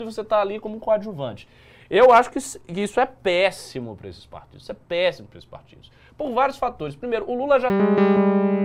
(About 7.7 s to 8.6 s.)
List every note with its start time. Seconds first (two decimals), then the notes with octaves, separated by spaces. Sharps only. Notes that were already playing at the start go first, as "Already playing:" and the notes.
Already playing: G3
7.80 G#3
7.98 G3
8.17 G3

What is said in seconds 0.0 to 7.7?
você está ali como coadjuvante. Eu acho que isso, é péssimo para esses partidos. Isso é péssimo para esses partidos. Por vários fatores. Primeiro, o Lula já